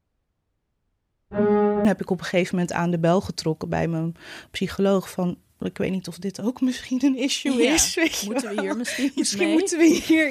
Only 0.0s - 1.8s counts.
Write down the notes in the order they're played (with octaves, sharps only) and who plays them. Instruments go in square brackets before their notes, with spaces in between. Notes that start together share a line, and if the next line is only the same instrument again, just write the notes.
[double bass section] G#3